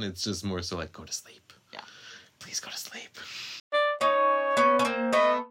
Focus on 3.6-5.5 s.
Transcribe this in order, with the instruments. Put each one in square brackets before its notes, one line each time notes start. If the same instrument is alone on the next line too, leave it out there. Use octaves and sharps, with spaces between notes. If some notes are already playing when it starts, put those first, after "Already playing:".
[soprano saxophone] D5
[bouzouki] C#4 D#4 [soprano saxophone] C#5
[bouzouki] B3 C#4
C#4
A#3 C4
[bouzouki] A3 B3 [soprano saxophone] D#5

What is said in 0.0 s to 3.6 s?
It's just more so like, go to sleep. Yeah. Please go to sleep.